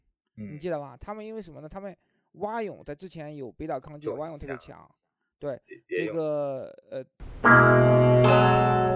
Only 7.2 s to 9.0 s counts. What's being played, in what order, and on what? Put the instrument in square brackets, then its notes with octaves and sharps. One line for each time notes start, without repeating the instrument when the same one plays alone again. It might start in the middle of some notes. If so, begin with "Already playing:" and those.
[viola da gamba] B2 [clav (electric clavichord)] G#3 A#3 E4
[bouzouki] F#3 A4 [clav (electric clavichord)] G#3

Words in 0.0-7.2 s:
嗯，你记得吧？他们因为什么呢？他们蛙泳在之前有北岛康介，蛙泳特别强。对，这个呃，